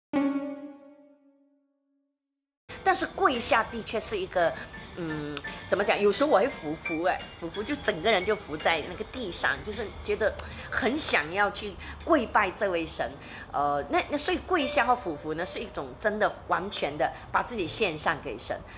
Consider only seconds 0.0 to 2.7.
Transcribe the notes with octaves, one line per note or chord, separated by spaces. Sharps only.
C#4 D4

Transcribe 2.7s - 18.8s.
但是跪下的确是一个，嗯，怎么讲？有时候我会伏伏哎，伏伏就整个人就伏在那个地上，就是觉得很想要去跪拜这位神。呃，那那所以跪下和伏伏呢，是一种真的完全的把自己献上给神。